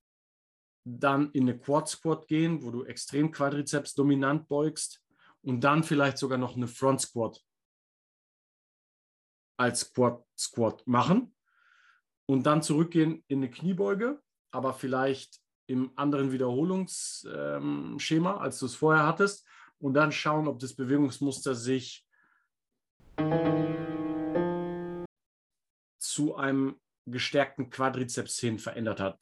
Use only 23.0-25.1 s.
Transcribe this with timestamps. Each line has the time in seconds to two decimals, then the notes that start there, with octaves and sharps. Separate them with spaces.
23.18 D#3
23.31 E3
23.45 D#3
24.35 F3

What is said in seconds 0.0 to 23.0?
dann in eine Quad Squat gehen, wo du extrem Quadrizeps dominant beugst und dann vielleicht sogar noch eine Front Squat als Quad Squat machen und dann zurückgehen in eine Kniebeuge, aber vielleicht im anderen Wiederholungsschema, als du es vorher hattest und dann schauen, ob das Bewegungsmuster sich